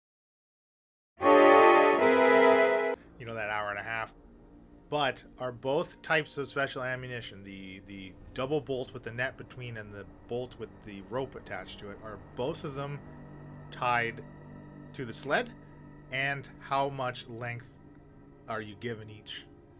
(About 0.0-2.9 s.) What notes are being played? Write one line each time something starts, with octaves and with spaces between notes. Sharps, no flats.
D4 F4 G4 A4 C#5 D#5
C4 G#4 A#4 B4 E5